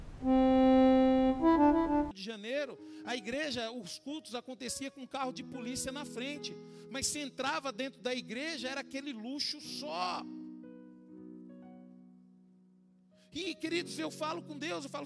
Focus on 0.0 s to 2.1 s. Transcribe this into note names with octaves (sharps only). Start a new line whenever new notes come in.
C4
E4
D4
E4
D4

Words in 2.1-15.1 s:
de Janeiro. A igreja, os cultos acontecia com um carro de polícia na frente, mas se entrava dentro da igreja era aquele luxo só. E queridos, eu falo com Deus, eu falo,